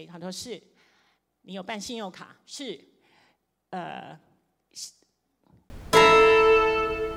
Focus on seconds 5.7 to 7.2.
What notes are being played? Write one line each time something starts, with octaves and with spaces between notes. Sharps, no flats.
E4 A4 F5 A#5